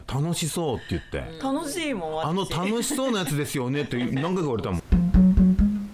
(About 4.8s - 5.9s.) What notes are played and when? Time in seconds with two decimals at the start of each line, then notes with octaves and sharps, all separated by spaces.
4.92 F3
5.14 F#3
5.37 F#3
5.59 G#3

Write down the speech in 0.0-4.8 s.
楽しそうって言って、楽しいもん私。あの楽しそうなやつですよねって何回か言われたもん。